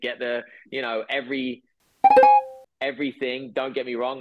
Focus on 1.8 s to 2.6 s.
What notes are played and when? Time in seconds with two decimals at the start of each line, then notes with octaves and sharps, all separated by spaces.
2.04 G5
2.10 G#5
2.16 C5
2.23 G#5